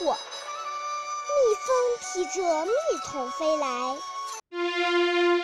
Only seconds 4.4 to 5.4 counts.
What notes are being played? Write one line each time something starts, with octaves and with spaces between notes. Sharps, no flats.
F4
F4